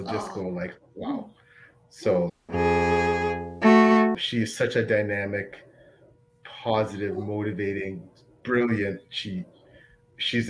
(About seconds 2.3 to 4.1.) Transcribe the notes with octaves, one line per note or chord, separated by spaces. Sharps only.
F2 G#4
A3 F#4